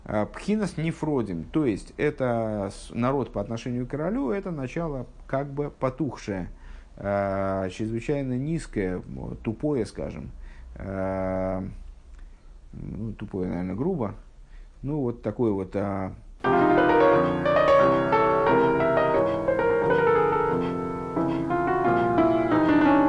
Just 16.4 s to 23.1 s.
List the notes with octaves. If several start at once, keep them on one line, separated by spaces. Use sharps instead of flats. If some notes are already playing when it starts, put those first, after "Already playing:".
C#2 C3 F3 G4
F4
D#4
F4
B4
A#4
C#5
F2 D3 F3
D5
D#5
C#5
C2 C3 E3
A4
C#2 C3 E3 A#4
E5
D#5
G#2 E3 C#5
C5
A#4
A#4
G2 D3 F3 A#4
B4
A#4
A4
G#4
A4
F2 C3 F3
F2 C#3 E3 E4
F4
F#4
C2 A#2 F3 F4
E4
F2 C3 E3 D#4
D4
D4
C#4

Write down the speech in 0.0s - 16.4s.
Пхинас нефродим, то есть это народ по отношению к королю, это начало как бы потухшее, чрезвычайно низкое, тупое, скажем, ну, тупое, наверное, грубо, ну, вот такое вот а,